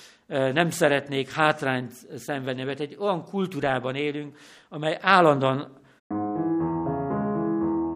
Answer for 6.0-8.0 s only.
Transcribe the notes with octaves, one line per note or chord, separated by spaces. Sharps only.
G#2
E3
E2
C#3
G#3
E3
E2